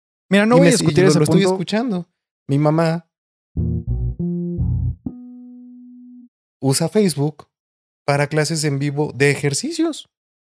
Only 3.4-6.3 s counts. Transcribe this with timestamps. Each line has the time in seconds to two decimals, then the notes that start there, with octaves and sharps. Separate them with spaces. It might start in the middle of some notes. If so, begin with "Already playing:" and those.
3.57 E2 A#2
3.87 A#1 B2
4.19 F3
4.58 A#1 F2 B2
5.06 B3